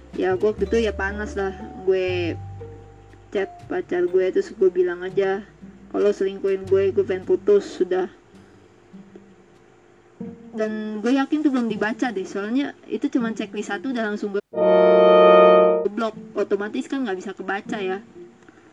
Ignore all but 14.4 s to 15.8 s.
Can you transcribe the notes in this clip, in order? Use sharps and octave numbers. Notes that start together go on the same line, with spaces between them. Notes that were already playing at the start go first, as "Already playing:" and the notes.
A2 F#3 F4 A4 A#4 D#5